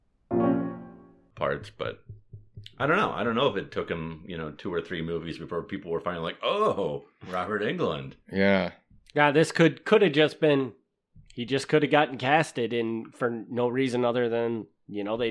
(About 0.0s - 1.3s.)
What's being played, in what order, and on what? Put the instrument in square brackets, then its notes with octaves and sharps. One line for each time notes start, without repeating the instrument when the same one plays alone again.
[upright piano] C2 A#2 F3 F4
C#4
C4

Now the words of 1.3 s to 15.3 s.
parts. But I don't know. I don't know if it took him, you know, two or three movies before people were finally like, "Oh, Robert Englund." Yeah. Yeah, this could could have just been he just could have gotten casted in for no reason other than you know they